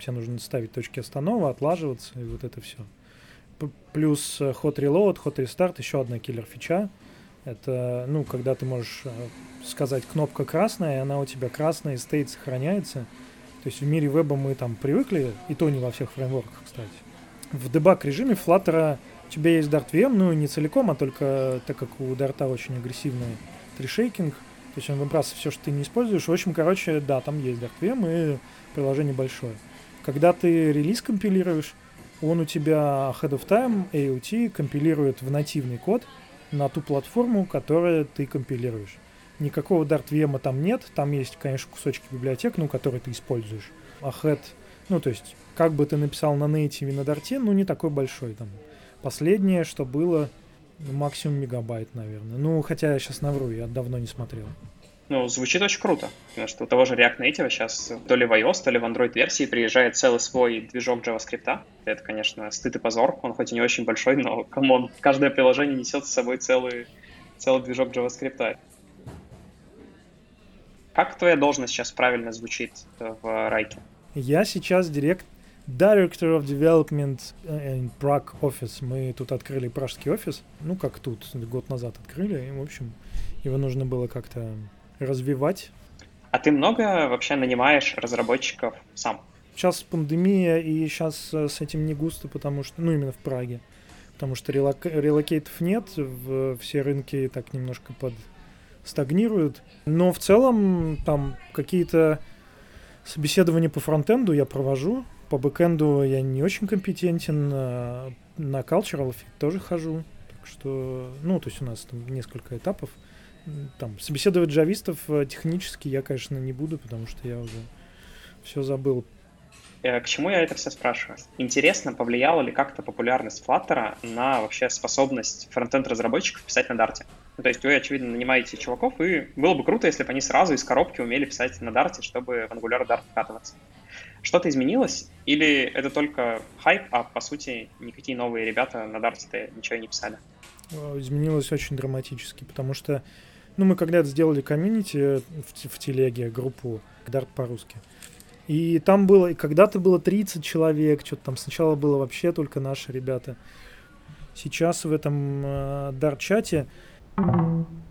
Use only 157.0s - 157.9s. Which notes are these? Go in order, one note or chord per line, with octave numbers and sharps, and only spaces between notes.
G3
F3
A#2
F3
E3